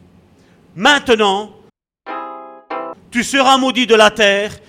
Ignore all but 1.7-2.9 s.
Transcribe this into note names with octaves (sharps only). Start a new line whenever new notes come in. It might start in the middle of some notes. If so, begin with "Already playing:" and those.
G3 C4 E4 G#4
E3 G3 C4